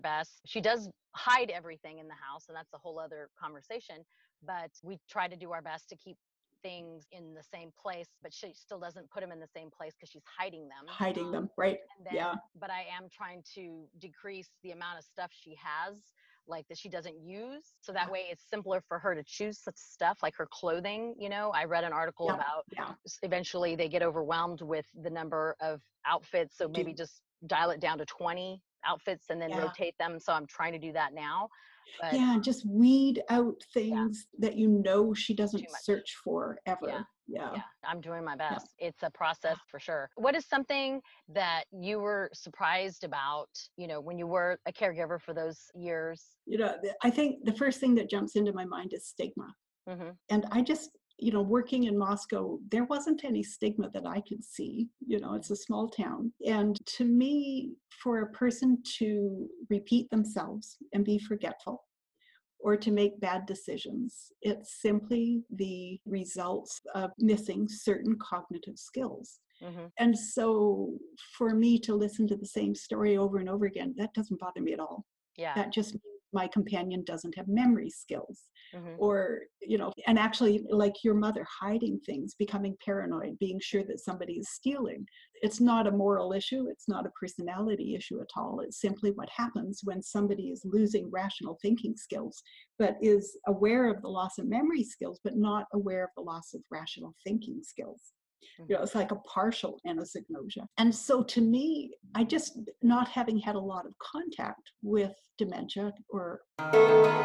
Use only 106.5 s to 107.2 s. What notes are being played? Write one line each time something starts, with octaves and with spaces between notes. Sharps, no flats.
D#3
A3 B3 A4
D#3
G#3 B3 B4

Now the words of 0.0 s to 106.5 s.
best. She does hide everything in the house, and that's a whole other conversation. But we try to do our best to keep things in the same place, but she still doesn't put them in the same place because she's hiding them. hiding Um, them, right? and then, Yeah. But I am trying to decrease the amount of stuff she has, like that she doesn't use. So that Yeah. way it's simpler for her to choose such stuff, like her clothing. You know, I read an article Yeah. about Yeah. eventually they get overwhelmed with the number of outfits. So maybe just dial it down to 20 outfits and then Yeah. rotate them. So I'm trying to do that now. But yeah, just weed out things that you know she doesn't search for ever. Yeah. Yeah. yeah, I'm doing my best. It's a process for sure. What is something that you were surprised about, you know, when you were a caregiver for those years? You know, I think the first thing that jumps into my mind is stigma. hmm And I just, you know, working in Moscow, there wasn't any stigma that I could see. You know, it's a small town. And to me, for a person to repeat themselves and be forgetful, or to make bad decisions. It's simply the results of missing certain cognitive skills. hmm And so for me to listen to the same story over and over again, that doesn't bother me at all. Yeah. That just means my companion doesn't have memory skills. hmm Or, you know, and actually, like your mother, hiding things, becoming paranoid, being sure that somebody is stealing. It's not a moral issue. It's not a personality issue at all. It's simply what happens when somebody is losing rational thinking skills, but is aware of the loss of memory skills, but not aware of the loss of rational thinking skills you know, it's like a partial anosognosia. And so to me, I just, not having had a lot of contact with dementia or